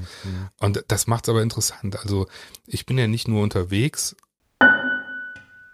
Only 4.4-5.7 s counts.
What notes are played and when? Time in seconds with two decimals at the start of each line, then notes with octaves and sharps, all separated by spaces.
4.61 F#6